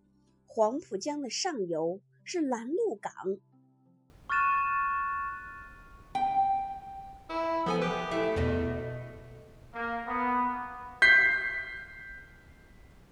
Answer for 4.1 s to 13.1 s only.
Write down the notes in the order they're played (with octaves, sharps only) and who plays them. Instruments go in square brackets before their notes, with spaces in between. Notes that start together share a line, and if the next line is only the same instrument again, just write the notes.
[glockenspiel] C#6 F6 F#6 A6 D#7 E7
[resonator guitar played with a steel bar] G5
[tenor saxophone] E4
[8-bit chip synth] F3 A4 G#5 [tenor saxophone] B3
[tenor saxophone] G4 [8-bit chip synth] B4
[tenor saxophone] A3 [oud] E4 [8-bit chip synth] E5
[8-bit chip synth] E2 [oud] B2 F#4 D#5
[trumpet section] A#3
B3
[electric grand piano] G6 B6 C7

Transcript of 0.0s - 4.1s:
黄浦江的上游是拦路港，